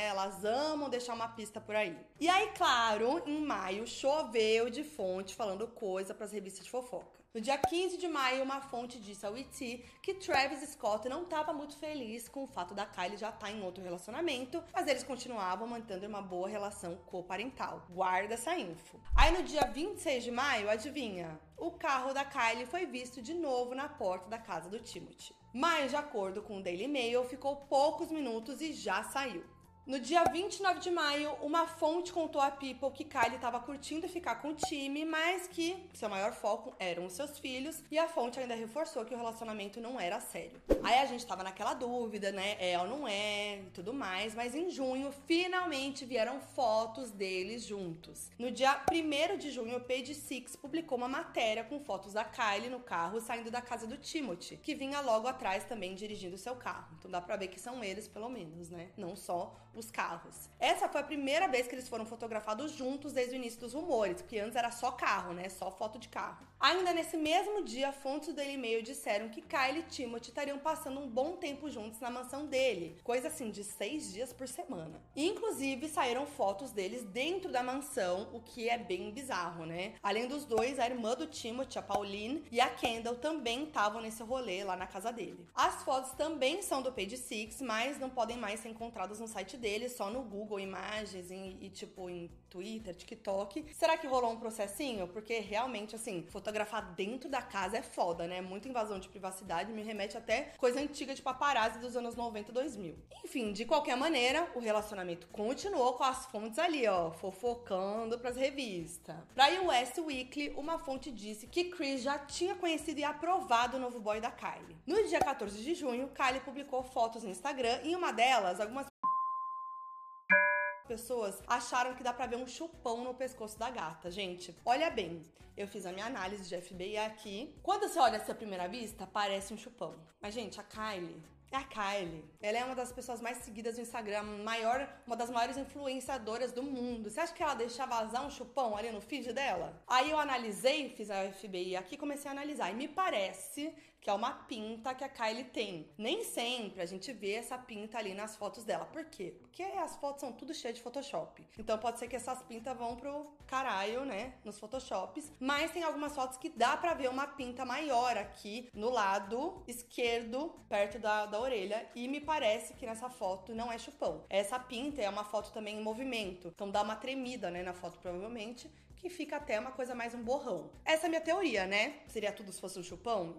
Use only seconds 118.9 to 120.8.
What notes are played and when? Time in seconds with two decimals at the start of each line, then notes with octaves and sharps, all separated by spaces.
119.03 C6
120.30 D5 B5 F#6 G#6 C7 D7